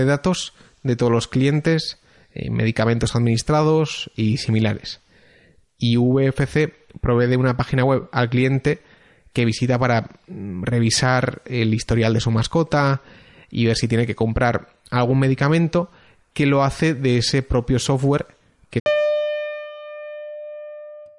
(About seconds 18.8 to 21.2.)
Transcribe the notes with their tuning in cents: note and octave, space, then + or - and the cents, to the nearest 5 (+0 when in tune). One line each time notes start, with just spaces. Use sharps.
D5 +30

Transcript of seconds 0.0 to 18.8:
de datos de todos los clientes, eh, medicamentos administrados y similares. Y VFC provee de una página web al cliente que visita para mm, revisar el historial de su mascota y ver si tiene que comprar algún medicamento que lo hace de ese propio software que